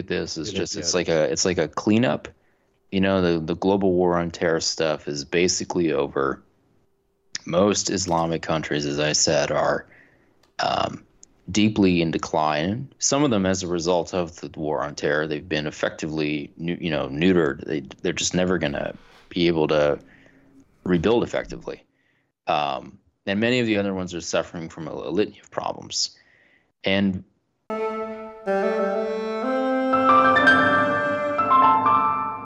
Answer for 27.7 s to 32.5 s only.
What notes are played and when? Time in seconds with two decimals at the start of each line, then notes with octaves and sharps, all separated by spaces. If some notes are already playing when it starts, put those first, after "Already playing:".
Already playing: A3
28.47 G3
28.63 A3
28.80 G3
28.96 A3
29.43 C4
29.93 E6
30.09 D6
30.24 G6
30.36 D4 A6
30.47 G6
31.38 E6
31.50 C6
31.62 A5
31.86 D6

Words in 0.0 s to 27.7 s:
at this is It is, just it's yeah. like a it's like a cleanup. You know, the the global war on terror stuff is basically over. Most Islamic countries, as I said, are um, deeply in decline. Some of them, as a result of the war on terror, they've been effectively, you know, neutered. They they're just never going to be able to rebuild effectively. Um, and many of the other ones are suffering from a, litany of problems. And